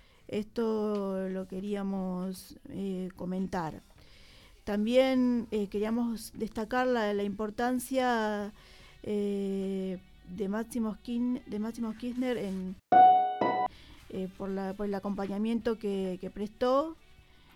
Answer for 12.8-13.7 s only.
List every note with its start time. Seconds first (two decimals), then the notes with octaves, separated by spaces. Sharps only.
12.92 F#5
13.41 B5